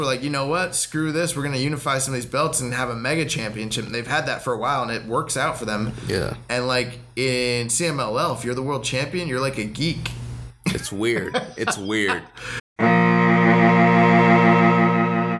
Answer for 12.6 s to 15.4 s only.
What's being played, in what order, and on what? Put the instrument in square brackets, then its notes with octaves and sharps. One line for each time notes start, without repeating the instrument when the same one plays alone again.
[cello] A#2 F3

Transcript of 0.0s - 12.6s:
were like, you know what? Screw this. We're gonna unify some of these belts and have a mega championship. And they've had that for a while, and it works out for them. Yeah. And like in CMLL, if you're the world champion, you're like a geek. it's weird. It's weird.